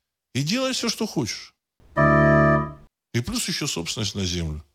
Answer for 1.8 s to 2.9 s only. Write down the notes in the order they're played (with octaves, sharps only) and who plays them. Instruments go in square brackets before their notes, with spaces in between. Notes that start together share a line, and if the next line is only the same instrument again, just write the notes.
[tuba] D2 [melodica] E4 D5 D#5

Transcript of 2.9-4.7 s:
И плюс еще собственность на землю.